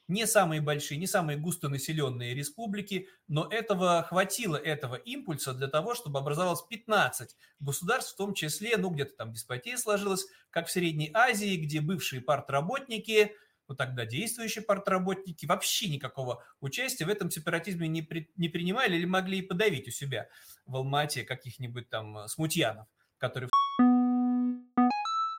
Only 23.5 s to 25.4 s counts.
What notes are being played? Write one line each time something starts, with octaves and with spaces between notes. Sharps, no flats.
C#6
B3
B3
G#5
E6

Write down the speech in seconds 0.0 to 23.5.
не самые большие, не самые густонаселенные республики, но этого хватило, этого импульса для того, чтобы образовалось 15 государств, в том числе, ну, где-то там деспотия сложилась, как в Средней Азии, где бывшие партработники, ну, тогда действующие партработники вообще никакого участия в этом сепаратизме не, при, не принимали или могли и подавить у себя в Алмате каких-нибудь там смутьянов которые